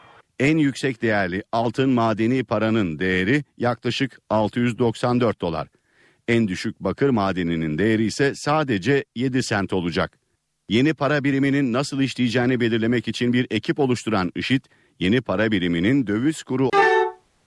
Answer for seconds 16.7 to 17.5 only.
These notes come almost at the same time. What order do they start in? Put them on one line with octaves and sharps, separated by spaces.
G4 A4 F#4